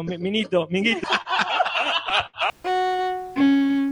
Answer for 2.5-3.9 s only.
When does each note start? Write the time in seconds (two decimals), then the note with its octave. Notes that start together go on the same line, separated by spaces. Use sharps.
2.63 F#4
3.36 C#4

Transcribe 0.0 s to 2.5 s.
mi- minito, minguito.